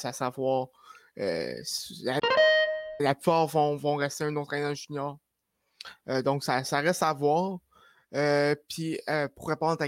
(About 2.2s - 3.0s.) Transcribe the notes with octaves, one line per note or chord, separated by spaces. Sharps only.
A#4
C5
D#5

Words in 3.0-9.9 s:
la plupart vont, vont rester un autre année junior. Euh, donc, ça, ça reste à voir. Euh, puis, euh, pour répondre à ta